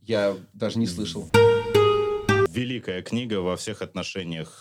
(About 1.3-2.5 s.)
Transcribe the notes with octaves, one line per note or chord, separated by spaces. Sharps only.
A#4
G#4
G4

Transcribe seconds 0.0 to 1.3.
Я даже не слышал.